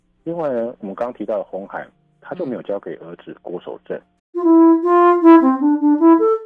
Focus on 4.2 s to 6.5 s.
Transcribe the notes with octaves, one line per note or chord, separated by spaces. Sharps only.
F4
E4
F4
E4
C4
D4
D4
E4
A4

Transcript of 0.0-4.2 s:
另外呢，我们刚刚提到的红海，他就没有交给儿子郭守正，